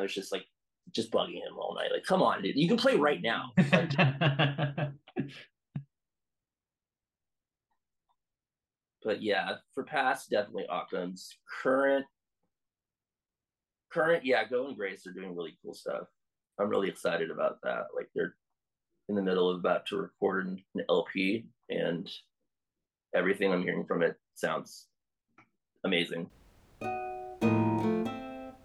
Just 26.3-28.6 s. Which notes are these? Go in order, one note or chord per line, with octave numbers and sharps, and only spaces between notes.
F#4 D#5
D#2 A2 F3 A#4 D#5
F3 A3
C4 E5